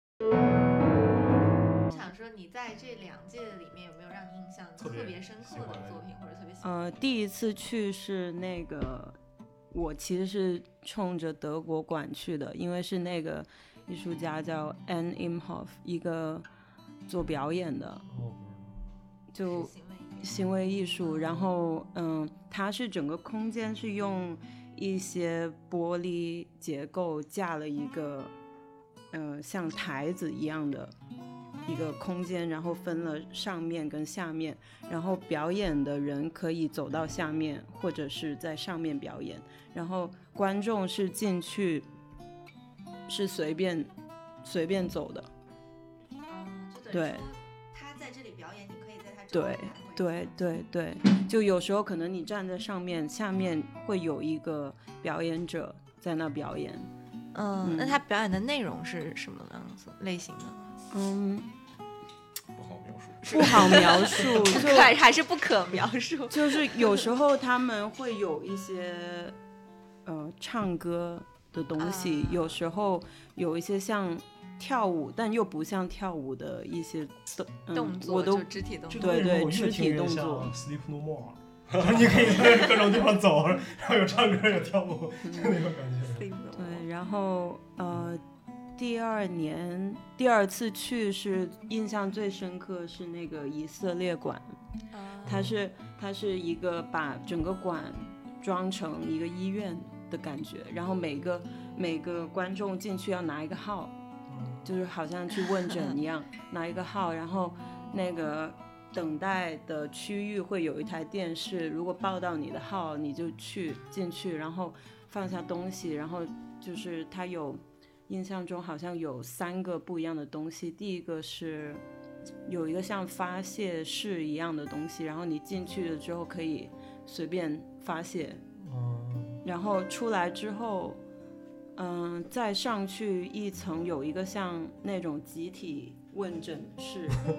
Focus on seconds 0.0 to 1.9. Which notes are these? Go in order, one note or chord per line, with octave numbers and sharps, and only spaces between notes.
A3
E2 B2 F#3 B3
G#1 F#2 D#3 C#4
A3
B3
C#4
B3
A1 G#2 E3 C#4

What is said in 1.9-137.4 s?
就想说，你在这两届里面有没有让你印象特别深刻的的作品，或者特别喜欢？呃，第一次去是那个，我其实是冲着德国馆去的，因为是那个 艺术家叫 Anne Imhoff，一个 做表演的，哦就行为艺术行为艺术。然后，嗯，它是整个空间是用一些玻璃结构架了一个，呃，像台子一样的。一个空间，然后分了上面跟下面，然后表演的人可以走到下面，或者是在上面表演，然后观众是进去是随便随便走的，对他在这里表演，你可以在他对对对对，就有时候可能你站在上面，下面会有一个表演者在那表演，嗯，那嗯他表演的内容是什么样子类型的？嗯，不好描述。不好描述，就还还是不可描述。就是有时候他们会有一些呃唱歌的东西，啊有时候有一些像跳舞，但又不像跳舞的一些动、嗯、动作我都就肢体动作。对对肢体动作 Sleep No More，你可以在各种地方走，然后有唱歌有跳舞，就那种感觉。对，然后呃。第二年第二次去是印象最深刻是那个以色列馆，啊它是它是一个把整个馆装成一个医院的感觉，然后每个每个观众进去要拿一个号，就是好像去问诊一样，拿一个号，然后那个等待的区域会有一台电视，如果报到你的号，你就去进去，然后放下东西，然后就是他有印象中好像有三个不一样的东西，第一个是。有一个像发泄室一样的东西，然后你进去了之后可以随便发泄，嗯，然后出来之后，嗯、再上去一层有一个像那种集体问诊室，